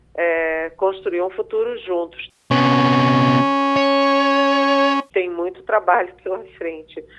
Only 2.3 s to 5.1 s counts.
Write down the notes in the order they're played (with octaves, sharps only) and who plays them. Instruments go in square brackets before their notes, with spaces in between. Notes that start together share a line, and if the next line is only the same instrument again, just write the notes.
[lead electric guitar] C3 B3 [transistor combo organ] C#4
[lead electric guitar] C#5